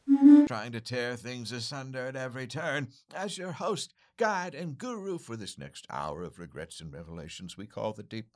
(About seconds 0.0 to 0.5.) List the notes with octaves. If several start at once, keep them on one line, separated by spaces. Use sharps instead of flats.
C#4
D4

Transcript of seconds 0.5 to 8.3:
trying to tear things asunder at every turn, as your host, guide, and guru for this next hour of regrets and revelations we call the Deep